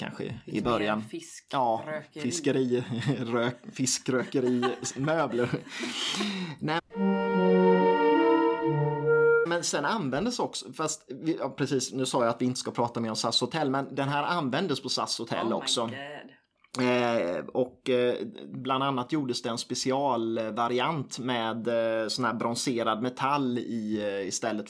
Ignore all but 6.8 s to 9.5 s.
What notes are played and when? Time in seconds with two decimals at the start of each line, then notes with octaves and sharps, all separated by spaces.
6.95 G3 A#4
7.33 F#3
7.78 D4
8.13 E4
8.65 D3
9.03 A#4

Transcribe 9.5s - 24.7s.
men sen användes också, fast vi, ja, precis nu sa jag att vi inte ska prata mer om SAS hotell, men den här användes på SAS hotell Oh my också. God. Eh, och eh, bland annat gjordes det en specialvariant med eh, sån här bronserad metall i, eh, istället